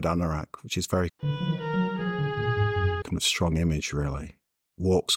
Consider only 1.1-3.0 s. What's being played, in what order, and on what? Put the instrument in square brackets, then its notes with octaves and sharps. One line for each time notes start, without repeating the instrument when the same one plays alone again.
[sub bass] D3 [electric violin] B4
[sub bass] F3
D#3
[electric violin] A#4
[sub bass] F#3
[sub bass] F3 [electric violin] G#4
[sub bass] D3
A#2
G#2
F#2